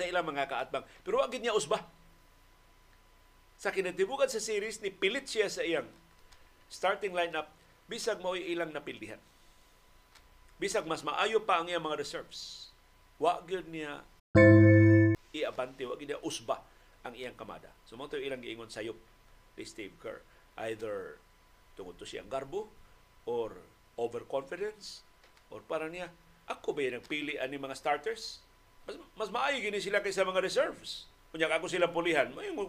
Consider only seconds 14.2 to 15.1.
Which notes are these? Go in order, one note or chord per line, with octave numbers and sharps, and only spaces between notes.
G#2 E4 C5 A6 C#7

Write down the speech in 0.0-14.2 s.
ilang mga kaatbang. Pero agad niya usba. Sa kinatibugan sa series, ni pilit siya sa iyang starting lineup bisag mo ilang napildihan. Bisag mas maayo pa ang iyang mga reserves. Wa gyud niya